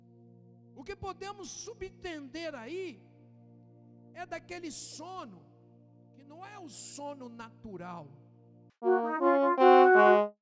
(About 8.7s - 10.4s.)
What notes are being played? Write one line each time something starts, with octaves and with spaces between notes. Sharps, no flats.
A#3 F#4
D#4
C#4 F4
F4
C4 F#4
G#3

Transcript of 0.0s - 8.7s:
o que podemos subentender aí é daquele sono que não é o sono natural,